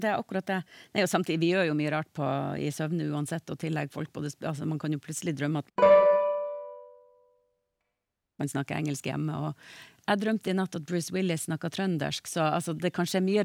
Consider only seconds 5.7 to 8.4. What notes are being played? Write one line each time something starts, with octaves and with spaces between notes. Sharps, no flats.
B4 D5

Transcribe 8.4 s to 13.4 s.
man snakker engelsk hjemme. og Jeg drømte i natt at Bruce Willis snakka trøndersk, så altså, det kan skje mye